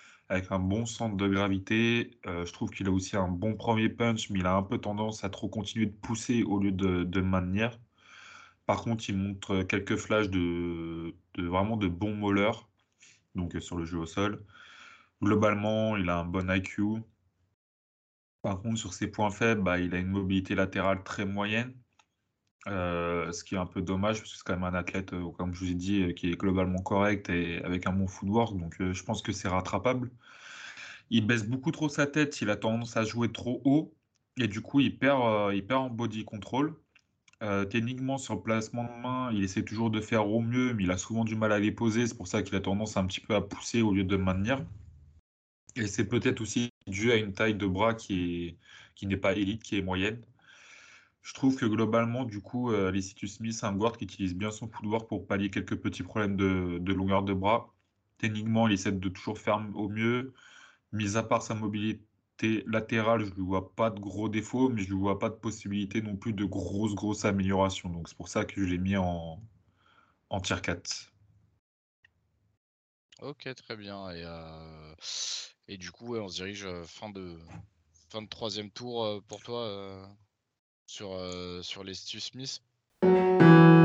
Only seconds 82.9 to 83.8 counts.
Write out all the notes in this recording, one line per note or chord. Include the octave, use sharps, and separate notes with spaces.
F#3
E3